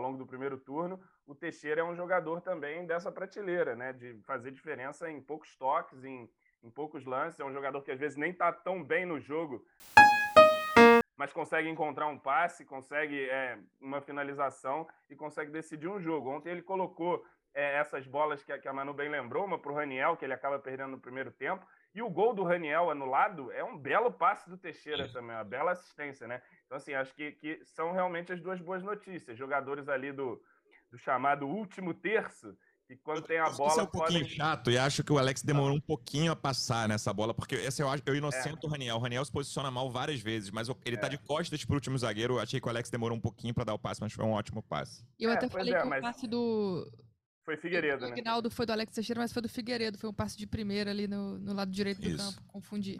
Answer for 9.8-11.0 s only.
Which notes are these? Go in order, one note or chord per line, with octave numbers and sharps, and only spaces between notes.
G#5
D#5
A#3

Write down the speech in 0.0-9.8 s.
longo do primeiro turno. O Teixeira é um jogador também dessa prateleira, né? De fazer diferença em poucos toques, em, em poucos lances. É um jogador que às vezes nem está tão bem no jogo,